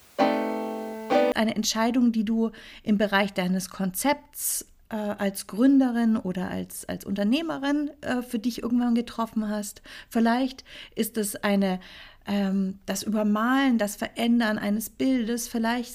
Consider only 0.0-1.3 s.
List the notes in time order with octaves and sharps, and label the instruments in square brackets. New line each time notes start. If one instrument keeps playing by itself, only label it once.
[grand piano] A3 [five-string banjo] C4 D#4 G4 B4 D5
[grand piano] B3 [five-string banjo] C4 D#4 G4 B4 D5